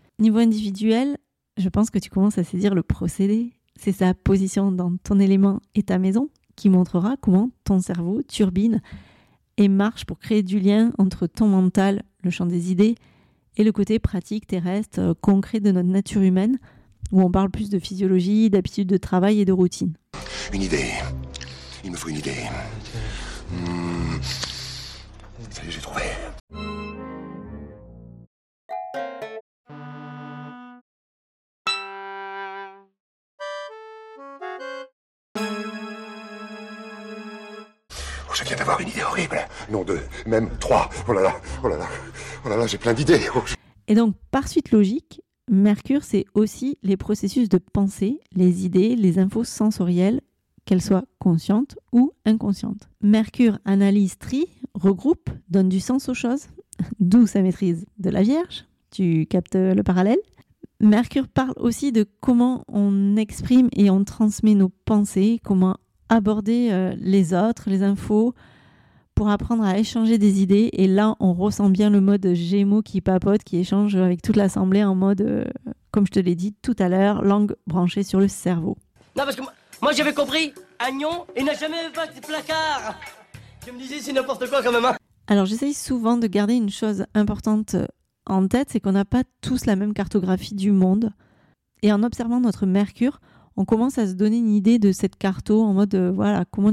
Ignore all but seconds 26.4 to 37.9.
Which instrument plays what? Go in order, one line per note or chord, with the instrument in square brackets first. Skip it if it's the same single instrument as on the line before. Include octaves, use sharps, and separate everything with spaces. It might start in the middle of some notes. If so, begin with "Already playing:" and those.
[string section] D#2 G#3 C6 E6
D#3 F#3 G#3 C4
D2 G#2
A#1
[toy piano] E5 F#5 G#5
[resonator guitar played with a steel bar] A#3 C4 [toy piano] C#5 F5
[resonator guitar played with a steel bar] A3 [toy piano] D#5
[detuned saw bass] D3 [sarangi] B3
[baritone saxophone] G3 [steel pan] E6
[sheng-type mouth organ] D5 B5 G6
A4
C#4
F#4 G#4 F5
C#4 C5 F#6 G6
[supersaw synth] G#3 A3 E6 G#6 D#7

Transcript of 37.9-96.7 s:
Oh, je viens d'avoir une idée horrible. Non, deux, même trois. Oh là là, oh là là, oh là là, j'ai plein d'idées. Oh, Et donc, par suite logique, Mercure, c'est aussi les processus de pensée, les idées, les infos sensorielles, qu'elles soient conscientes ou inconscientes. Mercure analyse, trie, regroupe, donne du sens aux choses, d'où sa maîtrise de la Vierge. Tu captes le parallèle Mercure parle aussi de comment on exprime et on transmet nos pensées, comment aborder euh, les autres, les infos, pour apprendre à échanger des idées. Et là, on ressent bien le mode Gémeaux qui papote, qui échange avec toute l'assemblée en mode, euh, comme je te l'ai dit tout à l'heure, langue branchée sur le cerveau. Non, parce que moi, j'avais compris, Agnon, il n'a jamais pas de placard. Je me disais, c'est n'importe quoi quand même. Hein. Alors, j'essaye souvent de garder une chose importante en tête, c'est qu'on n'a pas tous la même cartographie du monde. Et en observant notre Mercure, on commence à se donner une idée de cette carto en mode euh, voilà comment